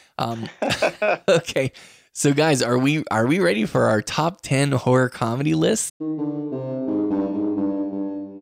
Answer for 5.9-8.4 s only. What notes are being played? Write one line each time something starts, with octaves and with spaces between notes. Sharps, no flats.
D#3
D3
C3
G#2
G2
G#2
G2
G2